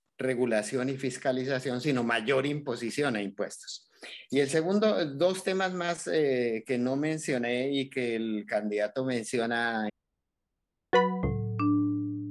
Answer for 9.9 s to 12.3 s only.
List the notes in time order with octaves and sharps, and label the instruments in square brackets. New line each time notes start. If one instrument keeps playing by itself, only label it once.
[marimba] F#3 [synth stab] F#4 B4 B5
[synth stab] C#2 [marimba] A2
[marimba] D4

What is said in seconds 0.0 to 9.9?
regulación y fiscalización, sino mayor imposición a impuestos. Y el segundo, dos temas más eh, que no mencioné y que el candidato menciona